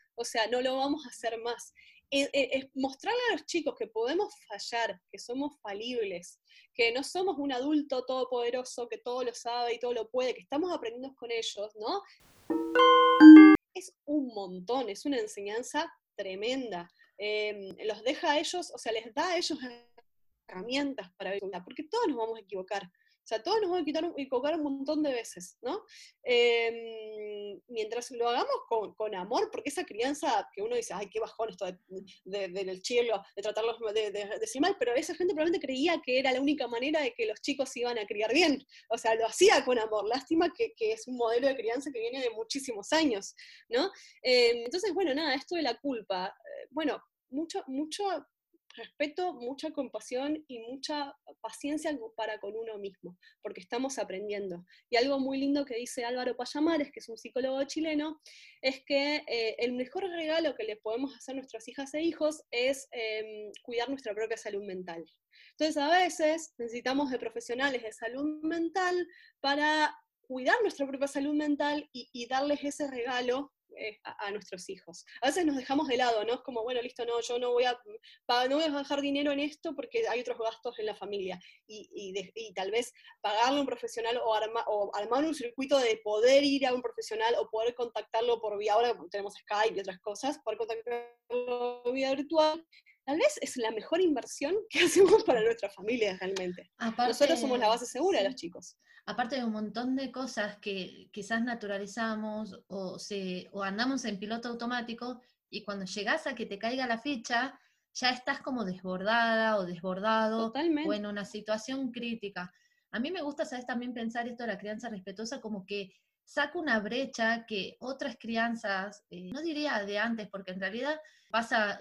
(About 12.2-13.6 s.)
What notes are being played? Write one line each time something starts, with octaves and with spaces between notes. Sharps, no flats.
E4 A#4
B4 C6
D#4 G6
G4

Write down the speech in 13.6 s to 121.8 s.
Es un montón, es una enseñanza tremenda. Em, los deja a ellos, o sea, les da a ellos herramientas para ver, porque todos nos vamos a equivocar. Sea, todos nos vamos a equivocar un montón de veces, ¿no? Em, mientras lo hagamos con, amor, porque esa crianza que uno dice, ay, qué bajón esto del cielo, de tratarlos de, decir mal, pero esa gente probablemente creía que era la única manera de que los chicos iban a criar bien. O sea, lo hacía con amor. Lástima que, es un modelo de crianza que viene de muchísimos años, ¿no? Em, entonces, bueno, nada, esto de la culpa, eh, bueno, mucho, mucho respeto, mucha compasión y mucha paciencia para con uno mismo, porque estamos aprendiendo. Y algo muy lindo que dice Álvaro Payamares, que es un psicólogo chileno, es que eh, el mejor regalo que le podemos hacer a nuestras hijas e hijos es em, cuidar nuestra propia salud mental. Entonces, a veces necesitamos de profesionales de salud mental para cuidar nuestra propia salud mental y darles ese regalo eh, a, nuestros hijos. A veces nos dejamos de lado, ¿no? Es como, bueno, listo, no, yo no voy a, no voy a dejar dinero en esto porque hay otros gastos en la familia. Y, tal vez pagarle a un profesional o, o armar un circuito de poder ir a un profesional o poder contactarlo por vía, ahora tenemos Skype y otras cosas, poder contactarlo por vía virtual, tal vez es la mejor inversión que hacemos para nuestra familia realmente. Nosotros somos la base segura de los chicos. Aparte de un montón de cosas que quizás naturalizamos o, se, o andamos en piloto automático y cuando llegas a que te caiga la ficha, ya estás como desbordada o desbordado o en una situación crítica. A mí me gusta, ¿sabes? También pensar esto de la crianza respetuosa como que saca una brecha que otras crianzas, eh, no diría de antes, porque en realidad pasa